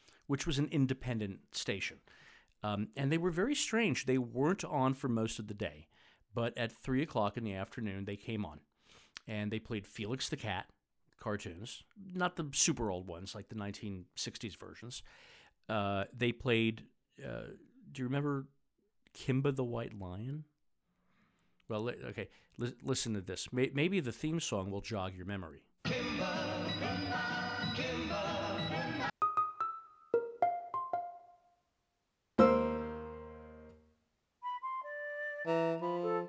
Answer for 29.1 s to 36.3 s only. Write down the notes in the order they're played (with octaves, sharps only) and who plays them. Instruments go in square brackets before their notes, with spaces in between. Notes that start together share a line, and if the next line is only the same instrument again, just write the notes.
[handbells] D#6
D#6
E6
A#4
F5
C6
F5
[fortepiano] D#2 A#3 C5 E6
[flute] B5
C6
D5
[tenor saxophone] E3 [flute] A#5
[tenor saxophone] F3 [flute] B5
[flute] A4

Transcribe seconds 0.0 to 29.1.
which was an independent station. Um, and they were very strange. They weren't on for most of the day, but at 3 o'clock in the afternoon, they came on. And they played Felix the Cat, cartoons, not the super old ones like the 1960s versions. Uh, they played. Uh, do you remember Kimba the White Lion? Well, okay. Li- listen to this. May- maybe the theme song will jog your memory. kimba